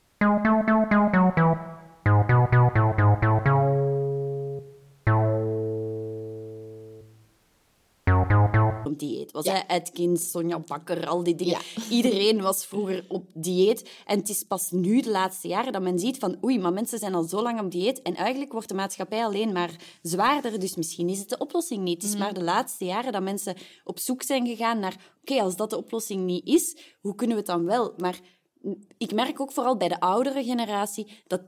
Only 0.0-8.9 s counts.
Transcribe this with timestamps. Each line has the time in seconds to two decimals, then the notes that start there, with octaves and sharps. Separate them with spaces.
0.21 G#3
0.45 A3
0.68 A3
0.91 G#3
1.13 F#3
1.37 E3
2.06 G#2
2.29 B2
2.52 B2
2.75 A2
2.98 G#2
3.22 A2
3.46 C#3
5.07 A2
8.07 F#2
8.30 G#2
8.54 A2